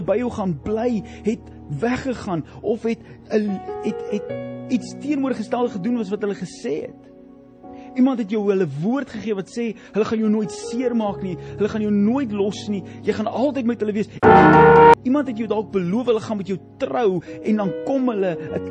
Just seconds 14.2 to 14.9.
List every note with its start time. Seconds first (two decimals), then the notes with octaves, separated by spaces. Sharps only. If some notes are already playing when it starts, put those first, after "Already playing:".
14.23 D#2 D#3 F#3 A3 A4
14.53 A#4
14.76 A#4